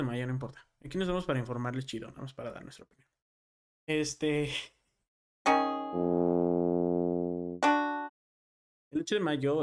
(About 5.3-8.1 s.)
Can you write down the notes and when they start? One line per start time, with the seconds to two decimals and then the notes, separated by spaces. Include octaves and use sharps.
5.46 D#3 C#4 G#4
5.93 F2
7.63 D4 F#4